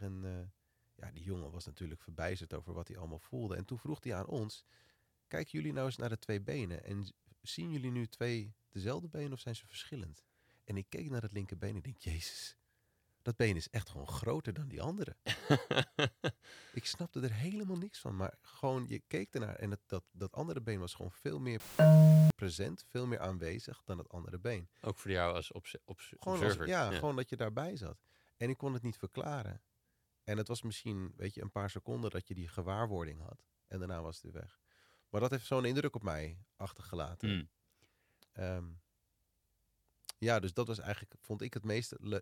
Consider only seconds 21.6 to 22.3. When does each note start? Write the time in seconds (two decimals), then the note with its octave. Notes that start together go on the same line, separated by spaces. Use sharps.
21.79 D#3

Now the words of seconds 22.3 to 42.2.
present, veel meer aanwezig dan het andere been. Ook voor jou als op, op, gewoon als, ja, gewoon dat je daarbij zat. En ik kon het niet verklaren. En het was misschien, weet je, een paar seconden dat je die gewaarwording had. En daarna was het weer weg. Maar dat heeft zo'n indruk op mij achtergelaten. Mm. Um, ja, dus dat was eigenlijk, vond ik het meest